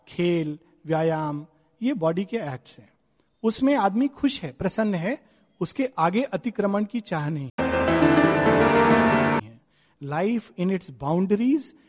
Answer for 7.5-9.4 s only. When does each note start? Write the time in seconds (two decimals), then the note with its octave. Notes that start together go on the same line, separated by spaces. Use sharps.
7.58 E2 C4
7.73 C4
7.80 E2
7.88 E3 E4
8.02 D3 D4
8.16 D3 D4
8.24 G3
8.46 E2 A3 A4
8.60 A#3 A#4
8.68 E2
8.75 A#3 A#4
8.89 D3 A3 A4
9.12 G3